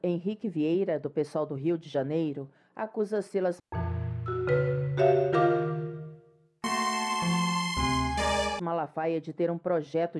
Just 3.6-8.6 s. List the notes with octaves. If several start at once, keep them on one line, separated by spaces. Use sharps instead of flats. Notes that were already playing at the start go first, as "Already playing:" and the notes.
F2 A#2 E3
F#4 E6
C#3 B4
F#4 G4 C#5 E5 F5
D#3 F4 A#4 F5 D6 F6
A3 A#3 F#4 A5 C6
F3
D2 C3 G#5
G#3 A#4 D5